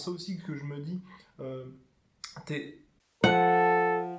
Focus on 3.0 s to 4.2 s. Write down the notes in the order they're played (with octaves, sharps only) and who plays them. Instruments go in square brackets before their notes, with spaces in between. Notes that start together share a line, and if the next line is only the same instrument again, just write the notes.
[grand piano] F3 [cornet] A4 [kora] F#5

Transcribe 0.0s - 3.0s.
ça aussi que je me dis, t'es